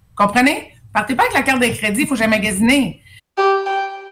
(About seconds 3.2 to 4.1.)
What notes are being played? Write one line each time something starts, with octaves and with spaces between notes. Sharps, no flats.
G4
G5